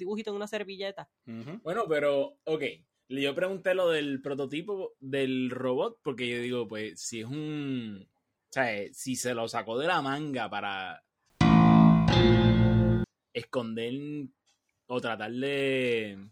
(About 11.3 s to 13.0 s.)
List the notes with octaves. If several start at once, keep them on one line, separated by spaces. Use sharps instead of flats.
A1
A#1 A2 F3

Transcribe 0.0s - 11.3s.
dibujito en una servilleta. Bueno, pero, ok. Yo pregunté lo del prototipo del robot, porque yo digo, pues, si es un. O sea, si se lo sacó de la manga para